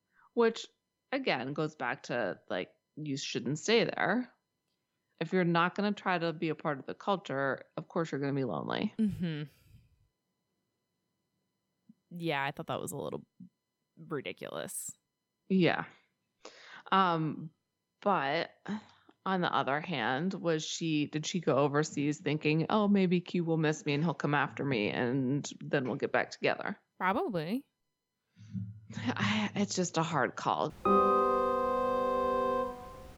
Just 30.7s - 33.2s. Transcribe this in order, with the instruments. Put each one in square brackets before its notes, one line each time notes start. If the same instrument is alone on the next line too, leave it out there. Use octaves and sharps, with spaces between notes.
[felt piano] G3 [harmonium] B3 C5 [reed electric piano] D#6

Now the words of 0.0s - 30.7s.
Which again goes back to like you shouldn't stay there. If you're not going to try to be a part of the culture, of course you're going to be lonely. Mm-hmm. yeah i thought that was a little ridiculous Yeah. Um, but on the other hand, was she did she go overseas thinking, oh, maybe Q will miss me and he'll come after me and then we'll get back together? probably I, it's just a hard call.